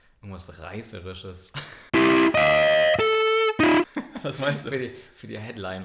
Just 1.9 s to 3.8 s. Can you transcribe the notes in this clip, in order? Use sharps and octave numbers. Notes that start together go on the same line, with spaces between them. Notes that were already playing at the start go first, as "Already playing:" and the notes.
E4 G4
D#5 F5
A4
D#4 F4